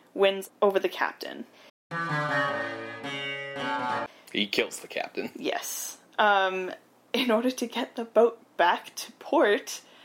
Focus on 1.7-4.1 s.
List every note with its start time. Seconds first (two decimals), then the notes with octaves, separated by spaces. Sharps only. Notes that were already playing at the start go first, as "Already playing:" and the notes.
1.91 E3
2.09 D3
2.29 C#3
2.48 A2
3.04 C#3
3.56 C#3
3.60 B2
3.79 B2
3.89 A2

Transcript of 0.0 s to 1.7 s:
wins over the captain.